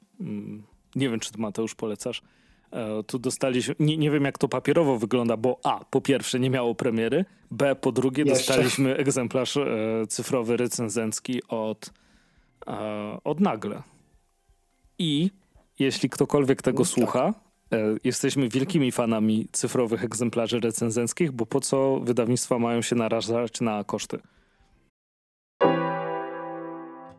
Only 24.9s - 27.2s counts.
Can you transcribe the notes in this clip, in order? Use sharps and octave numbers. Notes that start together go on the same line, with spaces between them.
E3 C4 G4 B4 C#5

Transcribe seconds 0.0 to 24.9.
Mm, nie wiem, czy ty Mateusz polecasz. E, tu dostaliśmy, nie, nie wiem jak to papierowo wygląda, bo A, po pierwsze nie miało premiery, B, po drugie Jeszcze. dostaliśmy egzemplarz e, cyfrowy recenzencki od, e, od Nagle. I jeśli ktokolwiek tego no, słucha, tak. E, jesteśmy wielkimi fanami cyfrowych egzemplarzy recenzenckich, bo po co wydawnictwa mają się narażać na koszty?